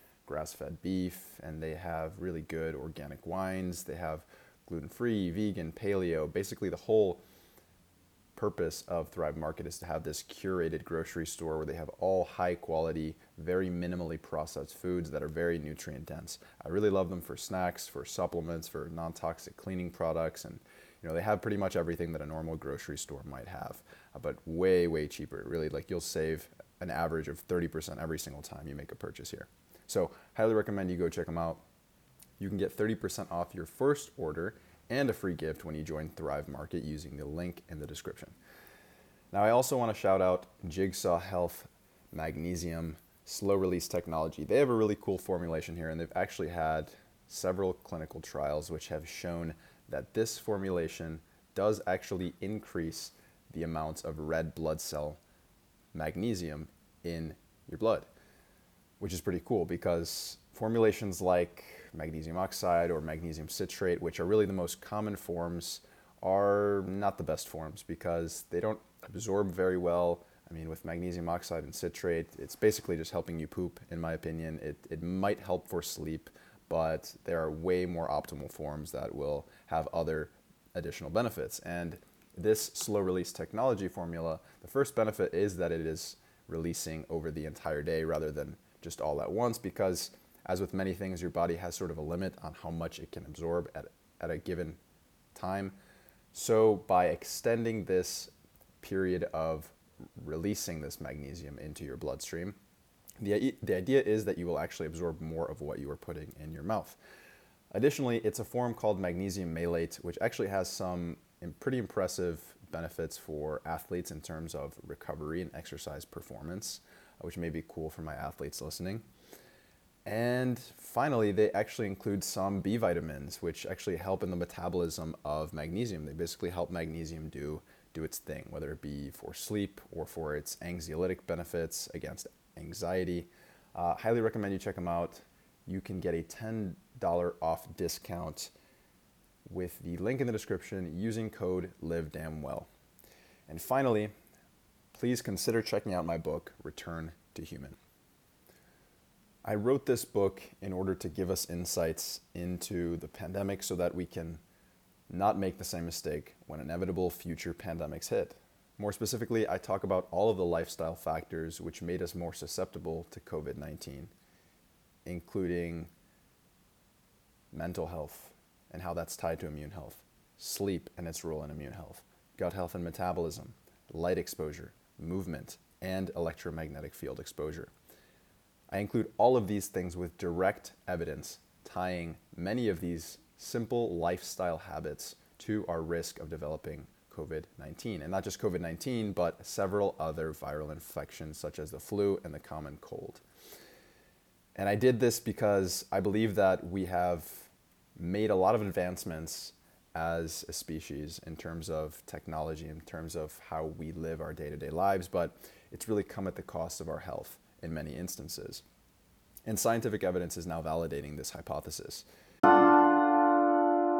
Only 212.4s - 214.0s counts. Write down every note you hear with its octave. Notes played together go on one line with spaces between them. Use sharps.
D4 F4 A4 F#5